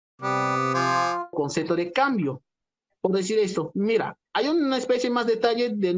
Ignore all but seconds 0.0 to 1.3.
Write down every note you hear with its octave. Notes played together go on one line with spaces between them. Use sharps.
C3 G3 B3 D6
F3 F4 G#5 D6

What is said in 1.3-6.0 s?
concepto de cambio. Por decir esto, mira, hay una especie más detalle del